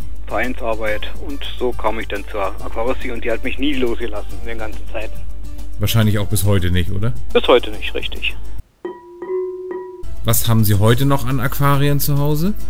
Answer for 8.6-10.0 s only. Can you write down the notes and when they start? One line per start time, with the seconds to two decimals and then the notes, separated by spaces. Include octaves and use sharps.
8.85 F4
9.22 F4
9.28 F#4
9.71 F4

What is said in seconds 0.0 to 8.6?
Vereinsarbeit und so kam ich dann zur Aquaristik und die hat mich nie losgelassen in den ganzen Zeiten. Wahrscheinlich auch bis heute nicht, oder? Bis heute nicht, richtig.